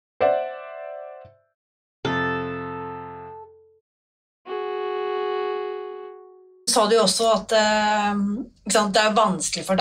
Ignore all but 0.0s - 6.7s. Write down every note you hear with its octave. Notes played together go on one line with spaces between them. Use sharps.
C5 D5 E5 F#5
F2 C3 A4
F#4 G#4